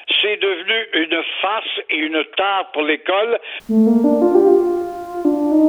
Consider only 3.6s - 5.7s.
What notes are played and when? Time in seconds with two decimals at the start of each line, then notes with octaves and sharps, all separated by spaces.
3.69 A3
3.87 A#3
4.04 D4
4.22 F4
4.35 G4
4.48 F4
5.25 D4
5.52 D#4